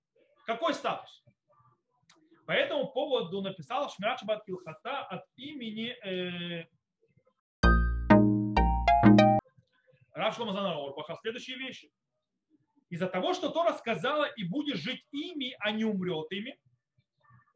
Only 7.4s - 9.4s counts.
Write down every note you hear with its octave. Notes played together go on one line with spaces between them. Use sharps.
A#1 D#6 G6
A#2 G#3 D#4
A#1 G5 A#5
F5 G#5
A#2 G#3 D#4
D#5 G5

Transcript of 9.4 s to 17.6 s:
Рав Шломазана Орбаха следующие вещи. Из-за того, что Тора сказала, и будешь жить ими, а не умрет ими,